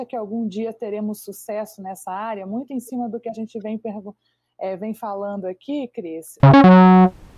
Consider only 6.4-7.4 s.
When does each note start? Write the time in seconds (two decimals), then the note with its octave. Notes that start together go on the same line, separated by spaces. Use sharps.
6.43 C#3
6.53 C#4
6.64 F#3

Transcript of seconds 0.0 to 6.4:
que algum dia teremos sucesso nessa área? Muito em cima do que a gente vem é, vem falando aqui, Cris,